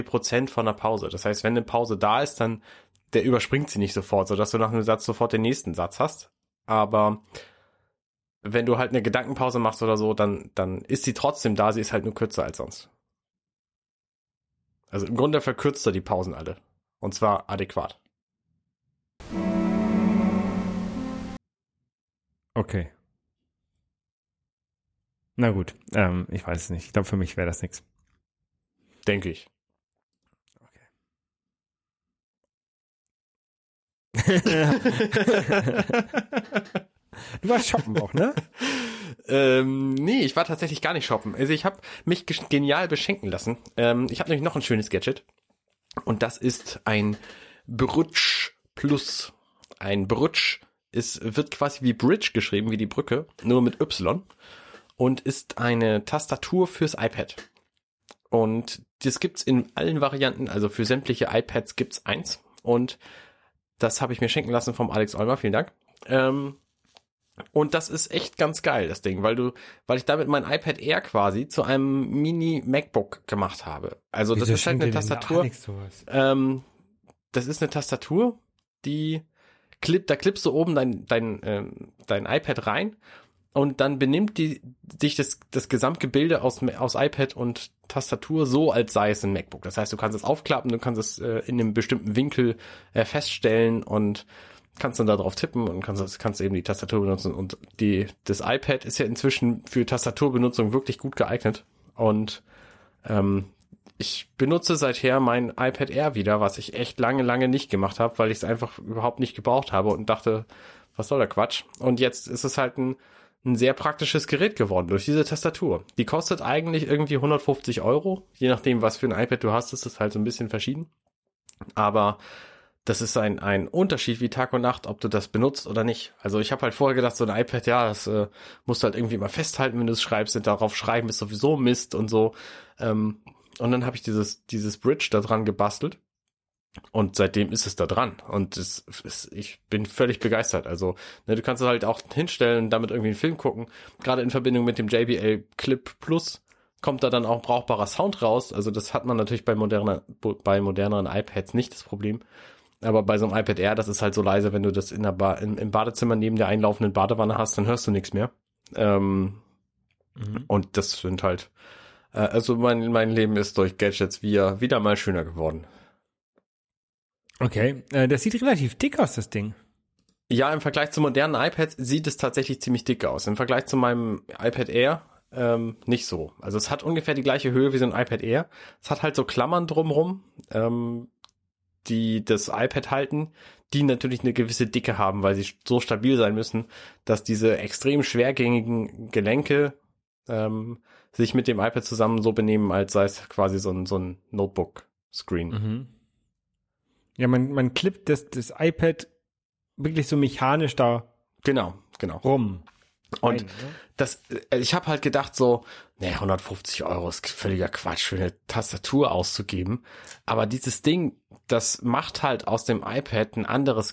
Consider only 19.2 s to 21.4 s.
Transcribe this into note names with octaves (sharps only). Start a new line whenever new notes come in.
G2 F#3 A3 E4
C4
C4